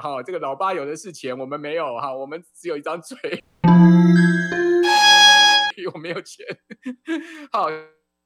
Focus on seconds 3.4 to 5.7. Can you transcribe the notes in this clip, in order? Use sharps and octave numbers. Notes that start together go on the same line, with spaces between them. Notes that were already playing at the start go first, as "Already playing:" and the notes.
F3 E4
G6 G#6
F4
G#5 A5 G#6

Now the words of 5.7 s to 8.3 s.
我没有钱。好，